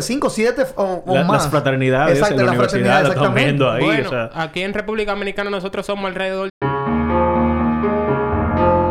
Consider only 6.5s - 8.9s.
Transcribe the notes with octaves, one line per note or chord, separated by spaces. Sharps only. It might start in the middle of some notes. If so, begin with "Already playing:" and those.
C#3
D#2
F3
D#2
D#2
G#3
C#3
F1
F3